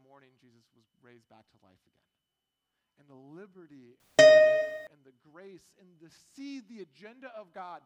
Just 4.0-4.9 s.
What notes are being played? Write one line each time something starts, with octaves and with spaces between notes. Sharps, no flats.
D#5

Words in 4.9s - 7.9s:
and the grace and the see the agenda of God